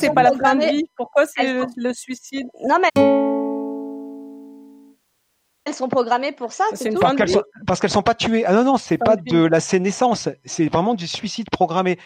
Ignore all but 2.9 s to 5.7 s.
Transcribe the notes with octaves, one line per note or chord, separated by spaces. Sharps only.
A3 C#4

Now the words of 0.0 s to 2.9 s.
c'est pas la fin de programmées- vie Pourquoi c'est le, sont- le suicide Non, mais